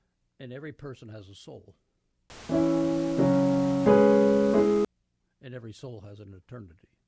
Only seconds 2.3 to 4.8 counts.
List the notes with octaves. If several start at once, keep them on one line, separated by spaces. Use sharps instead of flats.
E3 C#4 E4
C#3 F#3 C#4
G#3 C#4 G#4 B4
G#3 E4 G#4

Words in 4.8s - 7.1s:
and every soul has an eternity.